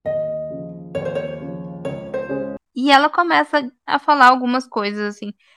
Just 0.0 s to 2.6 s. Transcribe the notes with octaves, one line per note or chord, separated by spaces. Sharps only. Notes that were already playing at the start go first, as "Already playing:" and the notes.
D#2 D#5
C#3 F3
D#2 C#5
C5
C#5
C#3 F3
C#2 C#5
C5
C#3 G#3 C#4 G#4